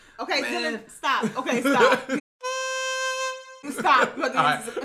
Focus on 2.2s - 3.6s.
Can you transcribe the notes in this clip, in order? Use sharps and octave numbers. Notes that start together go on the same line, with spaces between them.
C5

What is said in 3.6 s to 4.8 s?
stop. Right.